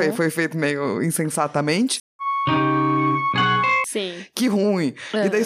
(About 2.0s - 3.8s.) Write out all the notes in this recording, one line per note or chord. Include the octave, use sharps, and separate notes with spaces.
C#6
C#3 D#4 G4
B1 G#4 F#5 C#6
C5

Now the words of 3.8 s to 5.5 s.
Sim. Que ruim. E daí Uhum.